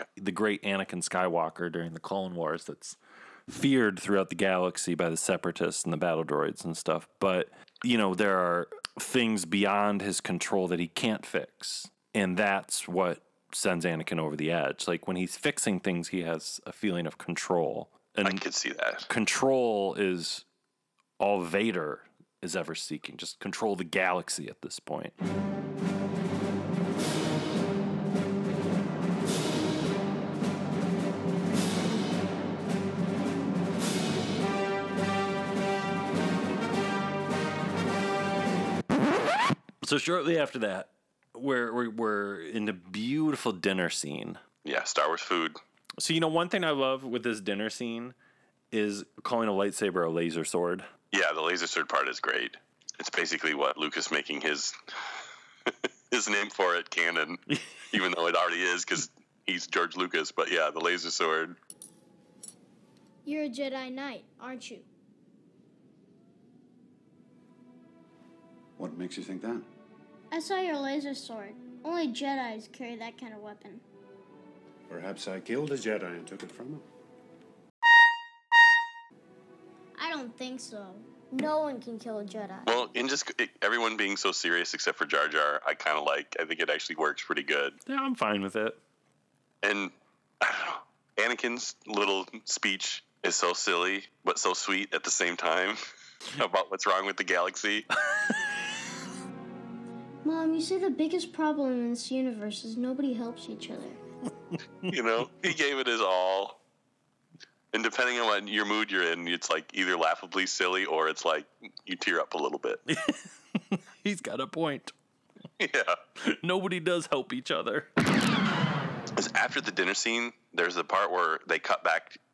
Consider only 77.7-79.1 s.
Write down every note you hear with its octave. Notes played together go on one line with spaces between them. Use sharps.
A#5
A#5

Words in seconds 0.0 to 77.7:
the great Anakin Skywalker during the Clone Wars that's feared throughout the galaxy by the separatists and the battle droids and stuff. But, you know, there are things beyond his control that he can't fix. And that's what sends Anakin over the edge. Like when he's fixing things, he has a feeling of control. And I could see that. control is all Vader is ever seeking. Just control the galaxy at this point. So shortly after that, we're, we're, we're in a beautiful dinner scene. Yeah, Star Wars food. So, you know, one thing I love with this dinner scene is calling a lightsaber a laser sword. Yeah, the laser sword part is great. It's basically what Lucas making his his name for it canon, even though it already is because he's George Lucas. But yeah, the laser sword. You're a Jedi Knight, aren't you? What makes you think that? I saw your laser sword. Only Jedi's carry that kind of weapon. Perhaps I killed a Jedi and took it from him.